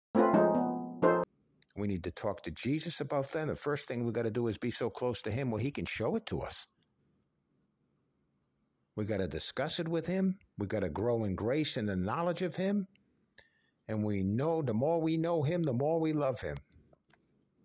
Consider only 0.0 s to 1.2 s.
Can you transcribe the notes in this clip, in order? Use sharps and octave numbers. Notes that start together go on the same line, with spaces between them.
A3 C4 C#4 F4 B4
F3 G#3 C#4 D#4
B3
F3 C#4 D#4 A4 C5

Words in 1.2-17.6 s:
We need to talk to Jesus about them. The first thing we got to do is be so close to Him where He can show it to us. We got to discuss it with Him. We got to grow in grace and the knowledge of Him. And we know the more we know Him, the more we love Him.